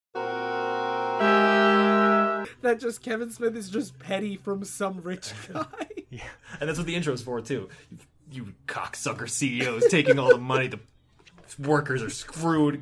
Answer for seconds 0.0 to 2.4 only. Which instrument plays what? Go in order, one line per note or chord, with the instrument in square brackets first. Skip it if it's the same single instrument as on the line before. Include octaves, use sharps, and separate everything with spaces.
[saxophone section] A#2 C4 F#4 [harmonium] A#4
[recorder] G#3 [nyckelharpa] G4 [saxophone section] E5